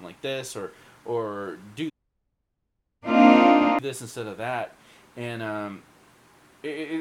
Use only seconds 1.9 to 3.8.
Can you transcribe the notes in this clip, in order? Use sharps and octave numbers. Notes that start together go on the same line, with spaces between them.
A#3 C4 D4 D#4 F4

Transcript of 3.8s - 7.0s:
this instead of that. And um, it, it,